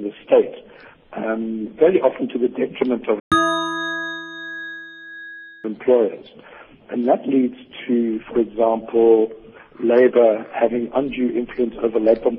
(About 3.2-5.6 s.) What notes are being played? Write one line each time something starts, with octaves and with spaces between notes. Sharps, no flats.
E4 D#6 G#6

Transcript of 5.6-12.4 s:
employers. And that leads to, for example, Labour having undue influence over Labour,